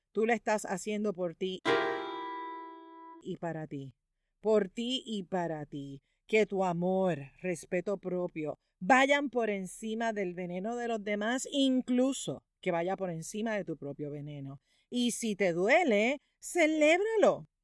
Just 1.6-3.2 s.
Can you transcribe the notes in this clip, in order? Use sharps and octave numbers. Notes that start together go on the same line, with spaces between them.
E4 F4 G4 G#4 A#4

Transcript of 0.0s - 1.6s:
tú la estás haciendo por ti